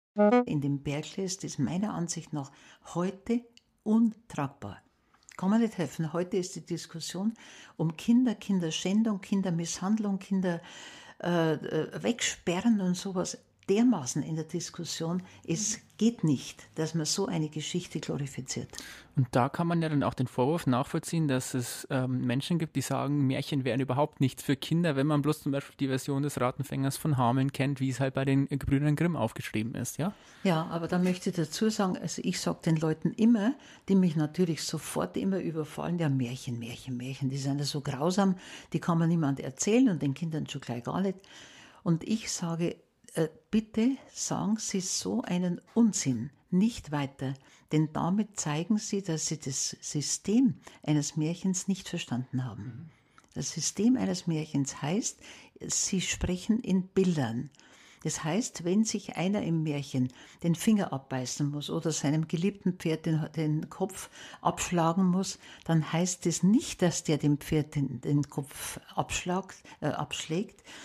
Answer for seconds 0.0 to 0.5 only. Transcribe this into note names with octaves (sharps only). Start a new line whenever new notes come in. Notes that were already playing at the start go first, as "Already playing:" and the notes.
G#3
B3